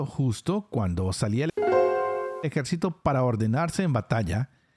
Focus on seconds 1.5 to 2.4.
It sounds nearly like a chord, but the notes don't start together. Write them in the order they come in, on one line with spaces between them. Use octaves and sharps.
G#4 F5 F#4 C5